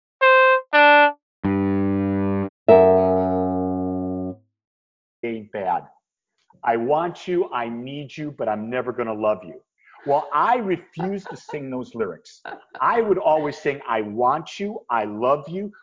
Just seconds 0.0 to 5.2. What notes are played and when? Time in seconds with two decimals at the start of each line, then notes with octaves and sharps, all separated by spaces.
0.22 C5
0.74 D4
1.44 G2
2.68 F#2 A#4 E5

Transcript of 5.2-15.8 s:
Ain't Bad. I want you, I need you, but I'm never to love you. Well, I refuse to sing those lyrics. I would always sing, I want you, I love you,